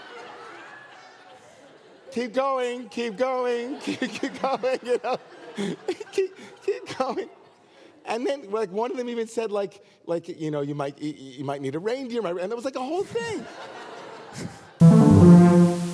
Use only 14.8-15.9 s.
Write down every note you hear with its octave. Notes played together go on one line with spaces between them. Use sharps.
E3
A3
D3
G2
F3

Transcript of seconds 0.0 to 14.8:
keep going, keep going, keep, keep going, you know, keep, keep going. And then, like, one of them even said, like, like you know, you might, you might need a reindeer, and it was like a whole thing.